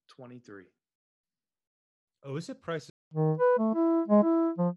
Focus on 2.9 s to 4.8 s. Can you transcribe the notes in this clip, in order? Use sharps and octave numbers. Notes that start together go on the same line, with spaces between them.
D#3
B4
A3
E4
G#3
E4
F3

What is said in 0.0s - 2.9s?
23. Oh, is it Price